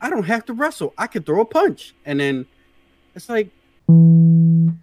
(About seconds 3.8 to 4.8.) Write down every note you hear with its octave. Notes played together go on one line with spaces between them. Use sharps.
E3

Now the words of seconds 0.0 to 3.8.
I don't have to wrestle. I can throw a punch." And then it's like,